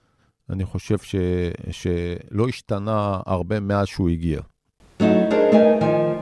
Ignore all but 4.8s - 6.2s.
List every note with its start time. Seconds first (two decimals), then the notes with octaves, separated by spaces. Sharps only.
5.00 F#3 A3 D#4 E4 F#4
5.31 D4 D#4 G#4 A#4 C5 D5
5.52 A3 B3 D#4 A#4 D#5 G#5
5.81 D#3 F3 G#5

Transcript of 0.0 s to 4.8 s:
אני חושב ש, שלא השתנה הרבה מאז שהוא הגיע.